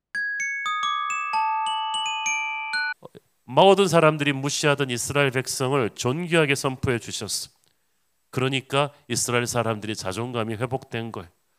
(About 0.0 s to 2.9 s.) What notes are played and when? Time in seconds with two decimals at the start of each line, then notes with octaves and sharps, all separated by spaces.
0.15 G#6
0.40 C#7
0.66 D#6
0.83 D6
1.10 E7
1.33 A5
1.66 F#7
1.94 F#7
2.06 D#7
2.26 D7
2.73 F#6